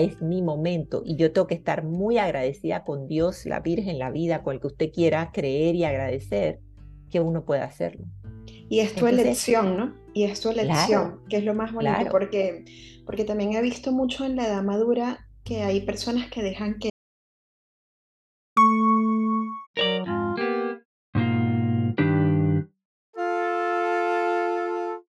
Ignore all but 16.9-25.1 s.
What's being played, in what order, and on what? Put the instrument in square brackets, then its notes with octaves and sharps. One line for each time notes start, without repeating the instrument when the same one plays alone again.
[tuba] A3 [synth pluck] C#6
[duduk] F#3 [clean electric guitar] A#4 C#5 D5
[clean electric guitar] F2 G#2 [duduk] F4
[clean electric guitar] A#3 B3 [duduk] G4
[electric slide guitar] G#2 B2 A#3 F4
G2 D#3 D4 G4 B4
[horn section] F4 A4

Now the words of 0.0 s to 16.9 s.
es mi momento y yo tengo que estar muy agradecida con Dios, la Virgen, la vida, con el que usted quiera creer y agradecer, que uno pueda hacerlo. Y es tu elección, ¿no? Y es tu elección, que es lo más bonito, porque, porque también he visto mucho en la edad madura que hay personas que dejan que